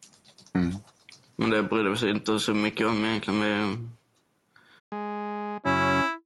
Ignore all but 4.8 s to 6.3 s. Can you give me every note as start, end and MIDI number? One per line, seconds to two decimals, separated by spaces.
4.92 5.57 56
5.65 6.01 42
5.65 6.01 49
5.65 6.05 61
5.65 6.12 64